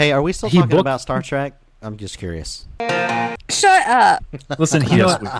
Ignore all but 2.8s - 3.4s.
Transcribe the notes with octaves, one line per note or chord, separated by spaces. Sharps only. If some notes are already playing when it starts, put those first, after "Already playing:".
Already playing: A#3
F3
A#2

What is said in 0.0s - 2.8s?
Hey, are we still He talking booked- about Star Trek? I'm just curious.